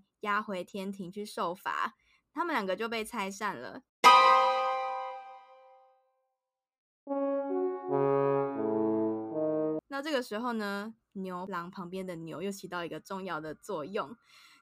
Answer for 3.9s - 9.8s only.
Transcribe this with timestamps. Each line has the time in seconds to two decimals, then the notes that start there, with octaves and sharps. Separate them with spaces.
4.04 C5 G5 B5 D#6
7.08 C#4
7.50 F#4
7.90 C#3
8.55 A2
9.32 D#3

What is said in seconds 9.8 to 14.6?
那这个时候呢，牛郎旁边的牛又起到一个重要的作用。